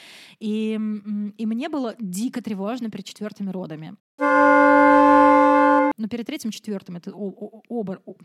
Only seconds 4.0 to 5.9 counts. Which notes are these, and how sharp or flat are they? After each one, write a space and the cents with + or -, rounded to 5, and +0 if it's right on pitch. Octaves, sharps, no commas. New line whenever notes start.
D4 -30 C5 +0